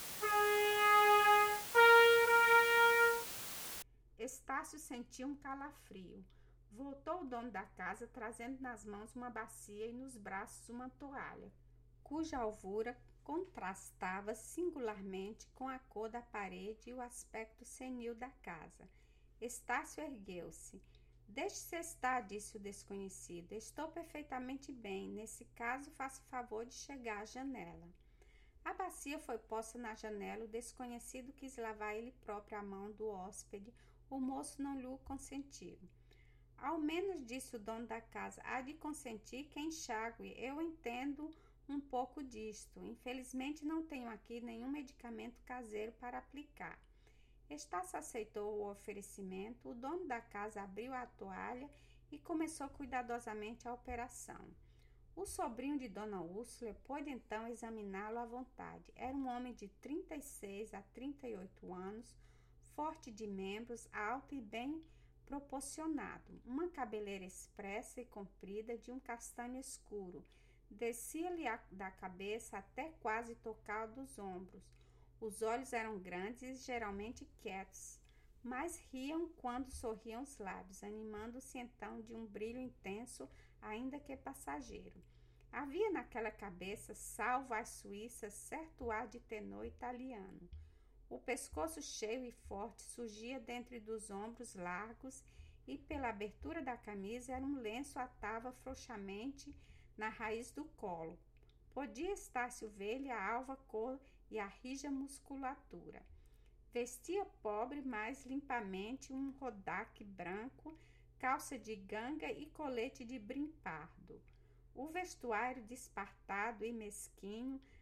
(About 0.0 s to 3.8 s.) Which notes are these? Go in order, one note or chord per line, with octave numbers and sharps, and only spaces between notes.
G#4
A#4
A#4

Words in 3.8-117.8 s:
Estácio sentiu um calafrio. Voltou o dono da casa, trazendo nas mãos uma bacia e nos braços uma toalha, cuja alvura contrastava singularmente com a cor da parede e o aspecto senil da casa. Estácio ergueu-se. Deixe-se estar, disse o desconhecido. Estou perfeitamente bem. Nesse caso, faça favor de chegar à janela. A bacia foi posta na janela, o desconhecido quis lavar ele próprio a mão do hóspede, o moço não lhe consentiu. Ao menos, disse o dono da casa, há de consentir quem enxague. Eu entendo um pouco disto. Infelizmente, não tenho aqui nenhum medicamento caseiro para aplicar. Estácio aceitou o oferecimento, o dono da casa abriu a toalha e começou cuidadosamente a operação. O sobrinho de Dona Úrsula pôde então examiná-lo à vontade. Era um homem de 36 a 38 anos, forte de membros, alto e bem proporcionado, uma cabeleira expressa e comprida de um castanho escuro. Descia-lhe da cabeça até quase tocar dos ombros. Os olhos eram grandes e geralmente quietos, mas riam quando sorriam os lábios, animando-se então de um brilho intenso ainda que passageiro. Havia naquela cabeça, salvo as suíças, certo ar de tenor italiano. O pescoço cheio e forte surgia dentre dos ombros largos e pela abertura da camisa era um lenço atava frouxamente na raiz do colo. Podia estar-se ver-lhe a alva cor e a rija musculatura. Vestia pobre, mas limpamente um rodaque branco calça de ganga e colete de brim pardo. O vestuário despartado e mesquinho